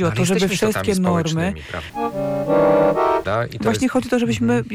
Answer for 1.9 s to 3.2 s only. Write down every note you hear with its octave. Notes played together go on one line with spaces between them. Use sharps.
D#2 A#3 D4 G#5
C#3 G3
D#3 E3 G3 C#4 D4
E4 F#4 G4 A4 A#4 D#5